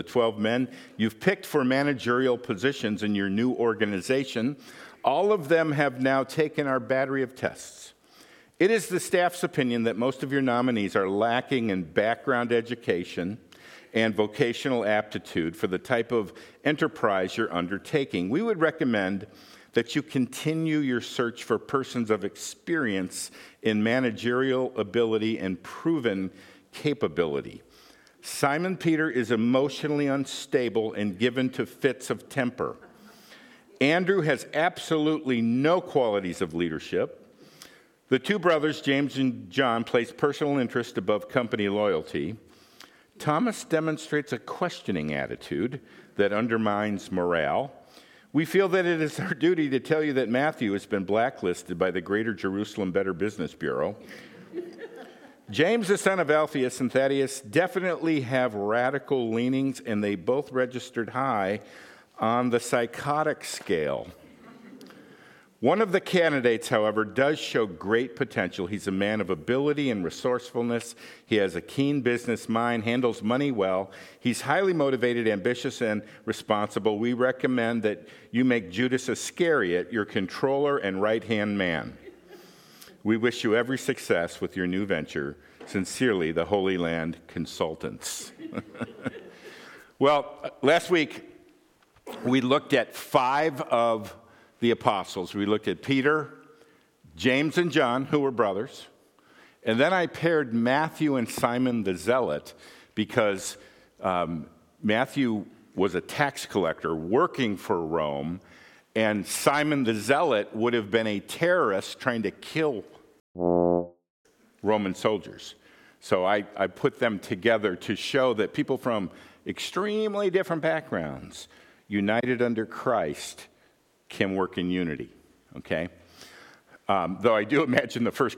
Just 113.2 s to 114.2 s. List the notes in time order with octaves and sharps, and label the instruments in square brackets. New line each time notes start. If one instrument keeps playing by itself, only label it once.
[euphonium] F2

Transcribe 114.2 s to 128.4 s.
Roman soldiers. So I, I put them together to show that people from extremely different backgrounds united under Christ, can work in unity, okay? Um, though I do imagine the first